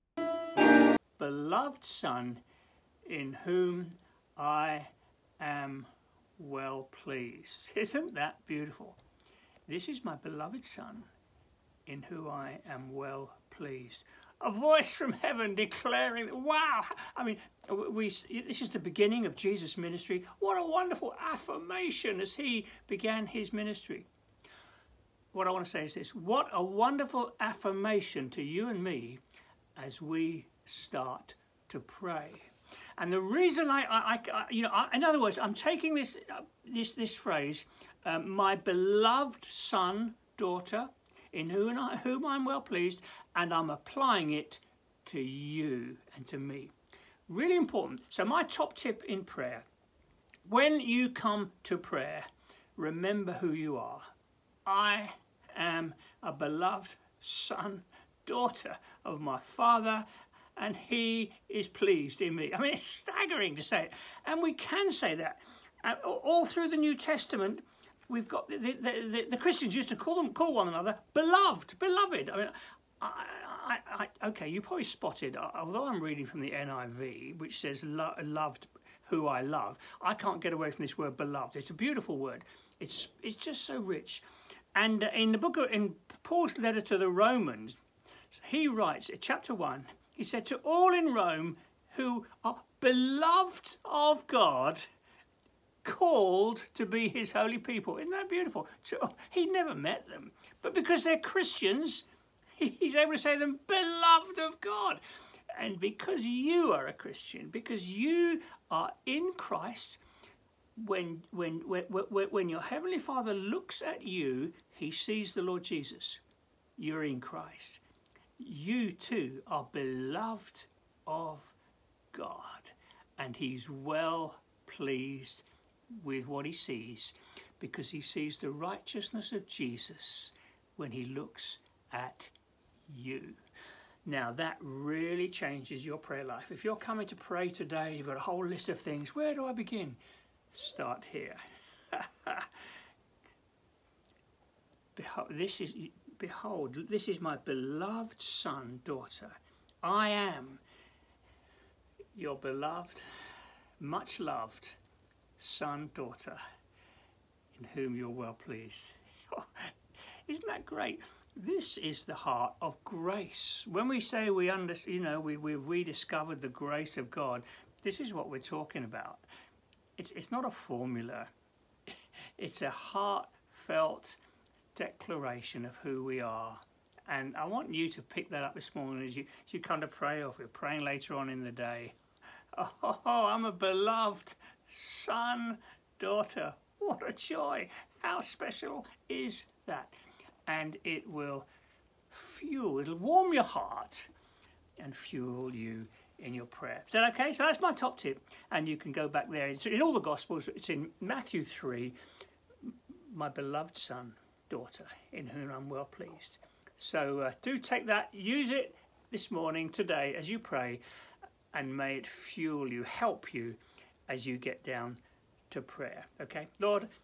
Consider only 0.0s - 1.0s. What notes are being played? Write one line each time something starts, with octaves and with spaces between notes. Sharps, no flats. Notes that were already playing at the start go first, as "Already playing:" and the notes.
E4
A#2 G#3 D4 D#4 G4 A#4 G#5 A#5